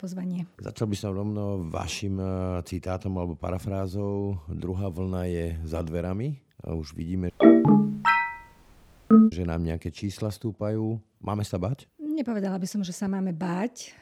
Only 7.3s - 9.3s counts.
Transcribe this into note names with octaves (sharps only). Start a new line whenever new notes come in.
A#3 E4 G4 D5
D3 G#3
A#5 E6 G6 B6 D#7
A3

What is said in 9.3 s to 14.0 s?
že nám nejaké čísla stúpajú. Máme sa bať? Nepovedala by som, že sa máme báť.